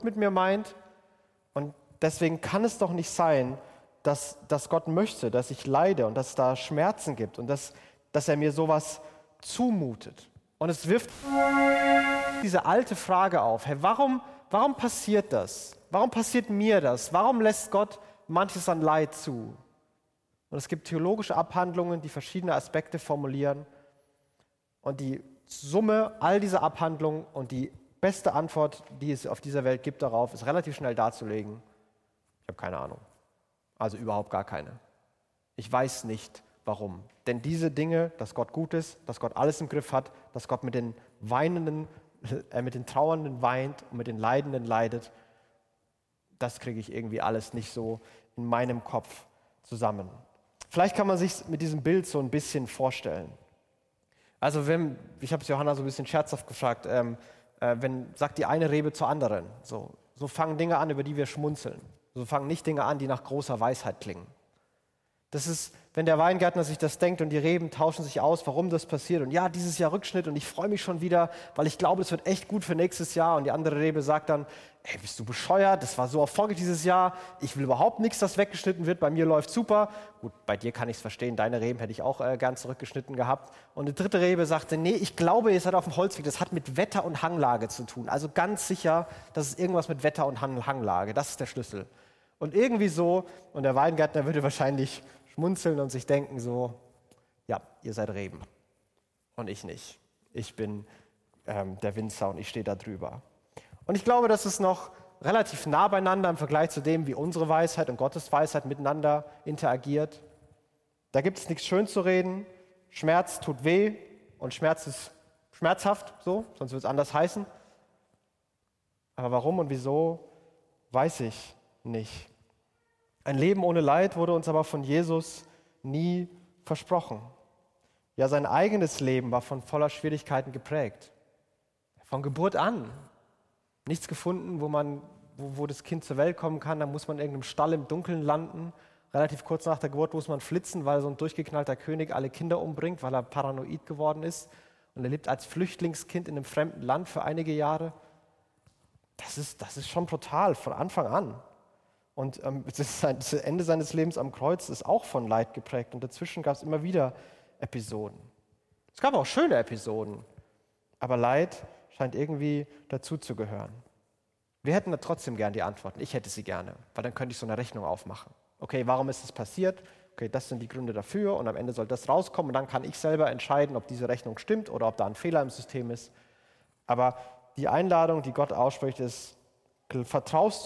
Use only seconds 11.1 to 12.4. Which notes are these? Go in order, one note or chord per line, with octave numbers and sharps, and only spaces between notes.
C#4 F5